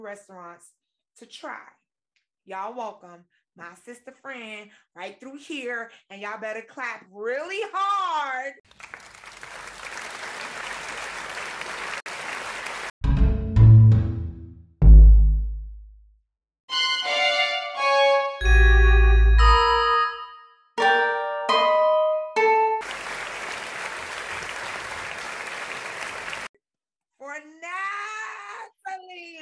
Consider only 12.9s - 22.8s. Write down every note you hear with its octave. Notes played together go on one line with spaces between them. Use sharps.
C#3
F#2 A3
A2
E2
G#1
C6 F#6
D5 F5 F#5
C#5 G#5 C#6
A1 F#4 G4 G#6 D#7
A#4 B5 D#6 E6 A#6
A#4 D5 G5
D#5 B5 C6
A4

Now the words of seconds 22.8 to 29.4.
For Natalie